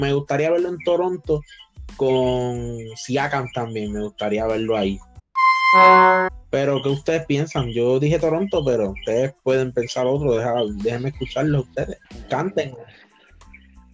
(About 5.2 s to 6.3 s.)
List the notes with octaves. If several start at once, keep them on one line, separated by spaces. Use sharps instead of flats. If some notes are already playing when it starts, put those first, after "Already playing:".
C6
F#3